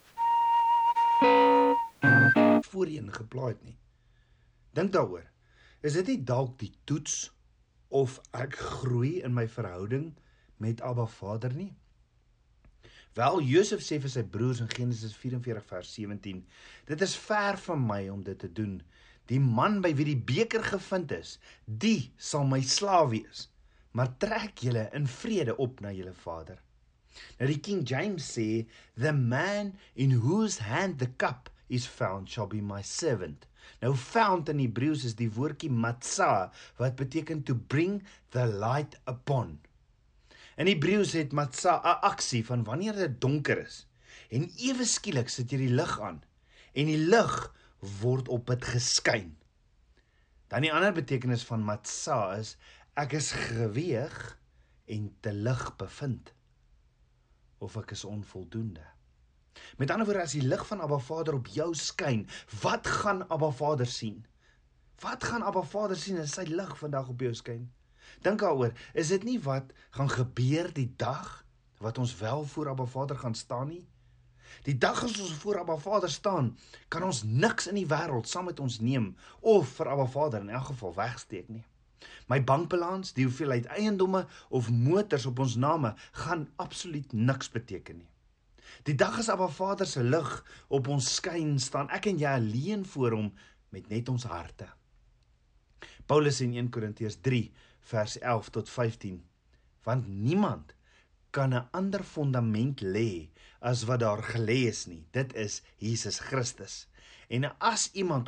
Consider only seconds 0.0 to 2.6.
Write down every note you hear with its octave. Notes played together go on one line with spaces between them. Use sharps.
A#5
A#5
C#4 B4
A#2 C#3 G6
A#3 D4 G#4 D#5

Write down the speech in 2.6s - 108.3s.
voorheen gepla het nie. Dink daaroor. Is dit nie dalk die toets of ek groei in my verhouding met Abba Vader nie? Wel Josef sê vir sy broers in Genesis 44 vers 17: Dit is ver van my om dit te doen. Die man by wie die beker gevind is, die sal my slaaf wees. Maar trek julle in vrede op na julle vader. Nou die King James sê the man in whose hand the cup is found shall be my servant. Nou found in Hebreëus is die woordjie matzah wat beteken to bring the light upon. In Hebreëus het matzah 'n aksie van wanneer dit donker is en ewe skielik sit jy die lig aan en die lig word op dit geskyn. Dan die ander betekenis van matzah is ek is geweeg en te lig bevind of ek is onvoldoende. Met ander woorde as die lig van Abba Vader op jou skyn, wat gaan Abba Vader sien? Wat gaan Abba Vader sien as sy lig vandag op jou skyn? Dink daaroor, is dit nie wat gaan gebeur die dag wat ons wel voor Abba Vader gaan staan nie? Die dag as ons voor Abba Vader staan, kan ons niks in die wêreld saam met ons neem of vir Abba Vader in elk geval wegsteek nie. My bankbalans, die hoeveelheid eiendomme of motors op ons name gaan absoluut niks beteken nie. Die dag as Abba Vader se lig op ons skyn, staan ek en jy alleen voor hom met net ons harte. Paulus in 1 Korintiërs 3 vers 11 tot 15 want niemand kan 'n ander fondament lê as wat daar gelê is nie dit is Jesus Christus en as iemand